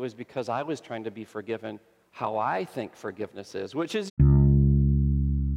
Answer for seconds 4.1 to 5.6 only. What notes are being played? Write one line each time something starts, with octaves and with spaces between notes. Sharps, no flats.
C#2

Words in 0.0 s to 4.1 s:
was because I was trying to be forgiven how I think forgiveness is, which is